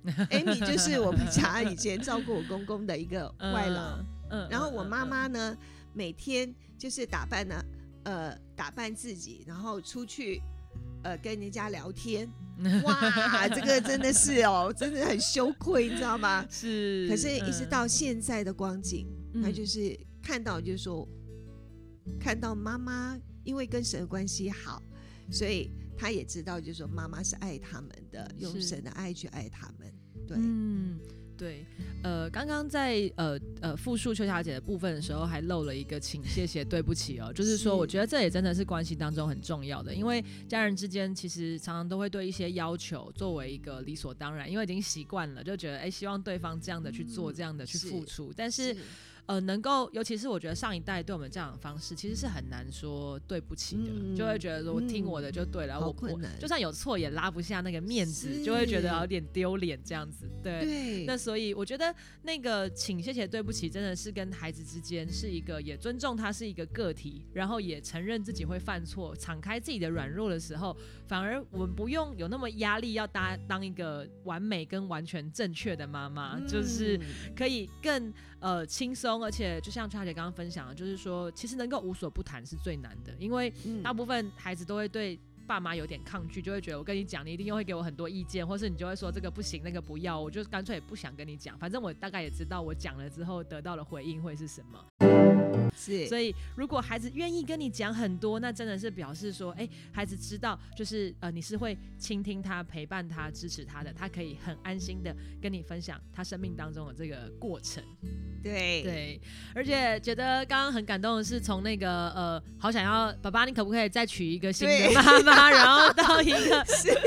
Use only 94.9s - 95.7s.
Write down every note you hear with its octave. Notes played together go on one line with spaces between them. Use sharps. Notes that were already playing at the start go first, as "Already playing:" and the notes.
A2 E3 G3 D4
A#2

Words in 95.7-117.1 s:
是，所以如果孩子愿意跟你讲很多，那真的是表示说，哎，孩子知道就是呃你是会倾听他、陪伴他、支持他的，他可以很安心的跟你分享他生命当中的这个过程。对对，而且觉得刚刚很感动的是，从那个呃，好想要爸爸，你可不可以再娶一个新的妈妈， 然后到一个，